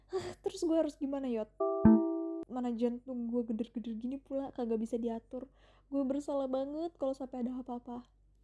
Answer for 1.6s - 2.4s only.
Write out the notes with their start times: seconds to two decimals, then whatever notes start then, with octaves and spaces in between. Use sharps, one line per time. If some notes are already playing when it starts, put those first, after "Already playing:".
Already playing: E4 G4 E5 G5 D6
1.85 A3 E4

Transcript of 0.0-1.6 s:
terus gue harus gimana yot?